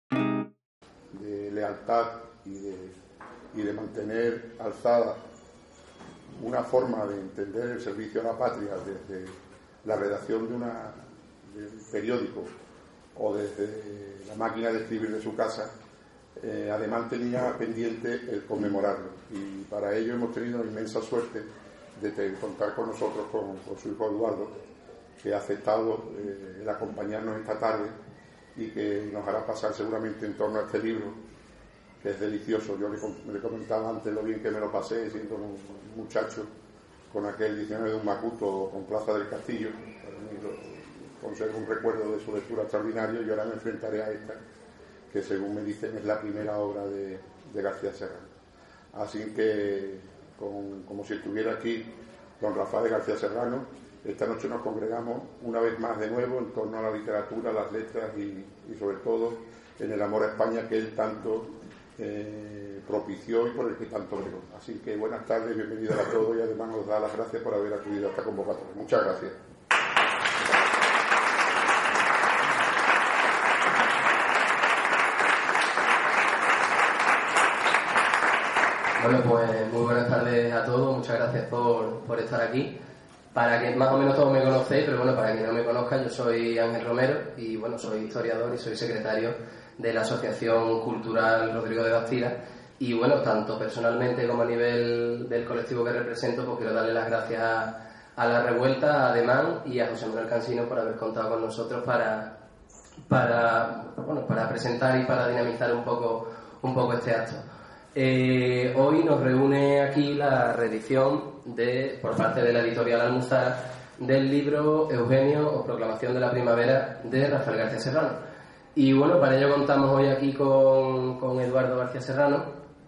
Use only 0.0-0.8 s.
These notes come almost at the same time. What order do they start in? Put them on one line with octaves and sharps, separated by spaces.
C3 D#4 G#3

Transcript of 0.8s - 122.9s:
de lealtad y de, y de mantener alzada una forma de entender el servicio a la patria desde la redacción de, un periódico o desde la máquina de escribir de su casa, eh, además tenía pendiente el conmemorarlo. Y para ello hemos tenido la inmensa suerte de contar con nosotros, con, con su hijo Eduardo, que ha aceptado eh, el acompañarnos esta tarde y que nos hará pasar seguramente en torno a este libro, que es delicioso. Yo le, le comentaba antes lo bien que me lo pasé siendo un, muchacho con aquel diccionario de un Macuto con Plaza del Castillo. Conservo un recuerdo de su lectura extraordinario y ahora me enfrentaré a esta, que según me dicen es la primera obra de, García Serrano. Así que, como si estuviera aquí don Rafael García Serrano, esta noche nos congregamos una vez más de nuevo en torno a la literatura, las letras y, sobre todo en el amor a España que él tanto eh, propició y por el que tanto bregó. Así que buenas tardes, bienvenidos a todos y además os da las gracias por haber acudido a esta convocatoria. Muchas gracias. Bueno, pues muy buenas tardes a todos, muchas gracias por, por estar aquí. Para que más o menos todos me conocéis, pero bueno, para quien no me conozca, yo soy Ángel Romero y bueno, soy historiador y soy secretario de la Asociación Cultural Rodrigo de Bastira. Y bueno, tanto personalmente como a nivel del colectivo que represento, pues quiero darle las gracias a, a la revuelta, a Ademán y a José Manuel Cansino por haber contado con nosotros para, para, bueno, para presentar y para dinamizar un poco, un poco este acto. Eh, hoy nos reúne aquí la reedición de, por parte de la editorial Almuzar del libro Eugenio o Proclamación de la Primavera de Rafael García Serrano. Y bueno, para ello contamos hoy aquí con, con Eduardo García Serrano.